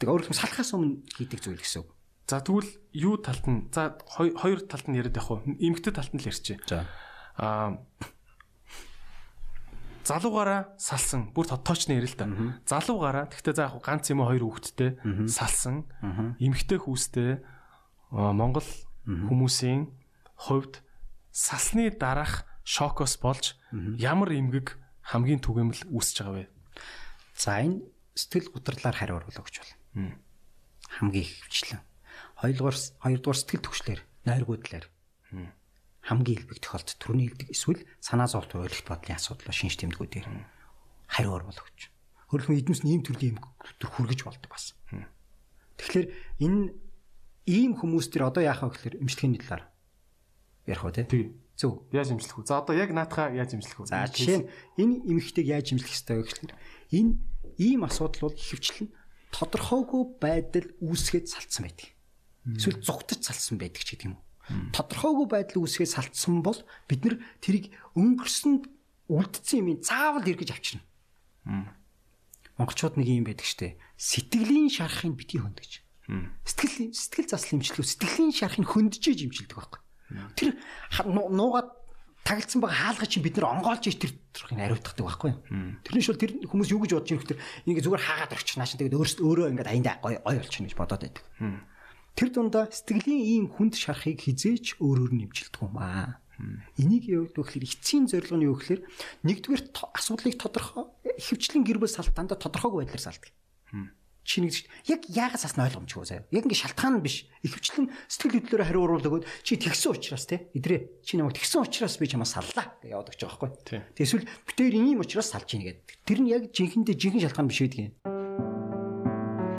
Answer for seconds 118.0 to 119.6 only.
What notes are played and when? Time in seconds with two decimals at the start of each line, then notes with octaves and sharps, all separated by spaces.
118.05 G3
118.38 A2
118.72 G3
119.05 A2
119.38 F#3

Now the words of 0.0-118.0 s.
Өөрөөр хэлбэл салахаас өмнө хийдэг зүйл гэсэн үг. За тэгвэл юу талд нь за хоёр талд нь яриад явах уу? Эмэгтэй талд нь л ярьчих. За. Аа залуугаараа салсан бүр тодтооч нэр л да. Залуугаараа тэгтээ за яг ганц юм хоёр хүүхэдтэй салсан эмэгтэй хүүстэй Монгол хүмүүсийн хувьд салсны дараах шокос болж ямар эмгэг хамгийн түгээмэл үүсэж байгаа вэ? За энэ сэтгэл гутралаар хариу оруулах гэж байна. Хамгийн их хвчлэн. Хоёрдугаар хоёрдугаар сэтгэл төвчлэр, нойргуудлаар. Хамгийн илбэг тохиолдолд түрүүний хэлдэг эсвэл санаа зовлт ойлголт бодлын асуудал шинж тэмдгүүдээр хариу оруулах гэж. Хөрөлмөн эднэс ийм төрлийн юм төр хүргэж болдог бас. Тэгэхээр энэ ийм хүмүүс төр одоо яах вэ гэхээр эмчилгээний талаар ярих уу? Тэг. Зөв. Яаж имжлэх вэ? За одоо яг наатаха яаж имжлэх вэ? За жишээ нь энэ эмэгтэйг яаж имжлэх ёстой вэ гэхээр энэ ийм асуудал бол ихэвчлэн тодорхойгүй байдал үүсгээд салцсан байдаг. Эсвэл зугтаж салцсан байдаг ч гэдэг юм уу. Тодорхойгүй байдал үүсгээд салцсан бол бид нар тэрийг өнгөрсөнд үлдсэн юм заавал эргэж авчирна. Монголчууд нэг юм байдаг штэ. Сэтгэлийн шарахыг битгий хөндөж. Сэтгэл сэтгэл заслын имчилгээ сэтгэлийн шарахыг хөндөж имчилдэг байхгүй. Тэр нуугаад тагилцсан байгаа хаалга чинь бид нар онгоолж ич тэр төрхийг ариутгадаг байхгүй. Тэрний шул тэр хүмүүс юу гэж бодож ирэх тэр ингэ зүгээр хаагаад орчихнаа шин тэгээд өөрөө ингээд аяндаа гой гой болчихно гэж бодоод байдаг. Тэр дундаа сэтгэлийн ийм хүнд шарахыг хизээч өөрөөр нь имчилдэг юм аа. Энийг юу гэхээр эцсийн зорилго нь юу гэхээр нэгдүгээр асуудлыг тодорхой хөвчлэн гэр бүл салт дандаа тодорхойгүй байдлаар салдаг. Чи нэг чинь яг яагаад сасна ойлгомжгүй заяа. Яг ингэ шалтгаан нь биш. Ихэвчлэн сэтгэл хөдлөлөөр хариу уруулдаг чи тэгсэн учраас те. Идрээ чи намайг тэгсэн учраас би чамаа саллаа гэж яваад өгч байгаа байхгүй. Тий. Тэгэсвэл битээр ийм учраас салж ийн гэдэг. Тэр нь яг жинхэнэ жинхэнэ шалтгаан биш байдаг юм.